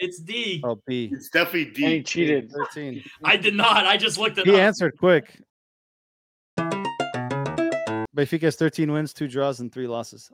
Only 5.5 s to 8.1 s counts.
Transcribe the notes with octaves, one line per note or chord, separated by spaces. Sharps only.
E3
G3
A#5
F5
B2
C#3
D#2
E4
E5
A2